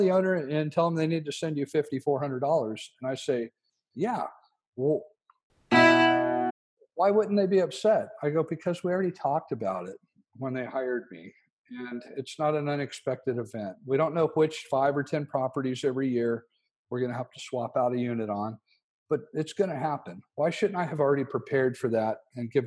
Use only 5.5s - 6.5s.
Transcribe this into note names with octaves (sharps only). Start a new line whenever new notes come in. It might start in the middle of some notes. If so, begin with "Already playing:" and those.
B2 E4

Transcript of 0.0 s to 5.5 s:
the owner and tell them they need to send you $5,400? And I say, Yeah. Well,